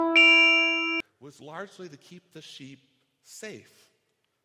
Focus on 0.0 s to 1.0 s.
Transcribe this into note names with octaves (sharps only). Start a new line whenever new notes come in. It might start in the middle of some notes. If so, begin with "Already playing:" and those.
Already playing: E4
D7 F7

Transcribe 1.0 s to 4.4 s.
was largely to keep the sheep safe,